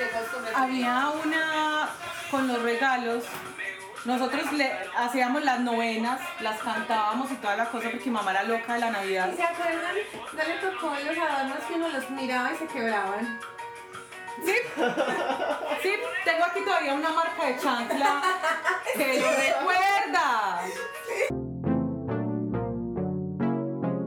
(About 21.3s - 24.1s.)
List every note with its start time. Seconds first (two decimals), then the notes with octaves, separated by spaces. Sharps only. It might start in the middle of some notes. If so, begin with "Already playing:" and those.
Already playing: D2 C3 F3
21.64 F2 C#3 E3 A3 C4
22.08 A#2 F#3 A3 D4
22.52 C2 A#2 F3 A#3
22.96 F#2 D3 F#3
23.40 C#3 F#3 A#3 C#4 E4
23.82 C3 F3 G#3 C#4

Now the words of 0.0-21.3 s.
había una con los regalos. Nosotros le hacíamos las novenas, las cantábamos y toda la cosa porque mamá era loca de la Navidad. ¿Se acuerdan? ¿No le tocó los adornos que uno los miraba y se quebraban? Sí, sí, tengo aquí todavía una marca de chancla que lo recuerda.